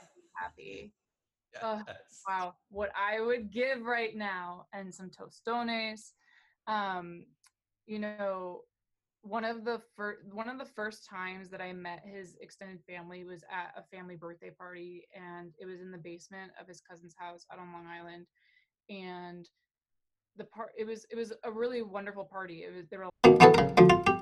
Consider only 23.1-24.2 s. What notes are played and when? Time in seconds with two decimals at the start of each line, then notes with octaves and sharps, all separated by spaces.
23.24 B2 D#3 A#3
23.40 E3 B3 F#4 G#4 A4 B4
23.54 C#3 A#4
23.77 D2 F3
23.90 F4
24.07 G4